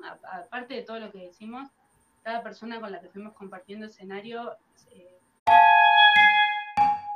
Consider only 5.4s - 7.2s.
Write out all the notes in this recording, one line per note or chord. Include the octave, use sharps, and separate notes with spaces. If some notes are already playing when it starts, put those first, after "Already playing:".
F5 G#5 A5
C7
G#5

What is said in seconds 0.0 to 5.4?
aparte de todo lo que decimos, cada persona con la que fuimos compartiendo escenario